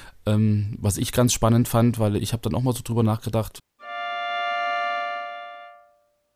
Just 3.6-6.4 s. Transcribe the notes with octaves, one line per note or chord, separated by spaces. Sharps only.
D5 F5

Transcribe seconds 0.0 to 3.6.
Ähm, was ich ganz spannend fand, weil ich habe dann auch mal so drüber nachgedacht,